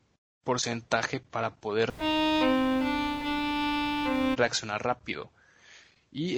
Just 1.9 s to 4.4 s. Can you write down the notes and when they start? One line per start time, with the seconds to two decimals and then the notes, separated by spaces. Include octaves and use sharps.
2.00 D#4
2.41 C4
2.83 D4
3.24 D4
4.05 C4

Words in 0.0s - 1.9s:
porcentaje para poder